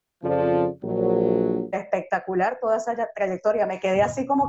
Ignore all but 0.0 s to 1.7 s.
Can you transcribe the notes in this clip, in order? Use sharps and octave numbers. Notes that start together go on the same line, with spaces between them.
F2 C#3 F3 D5
A#1 F#3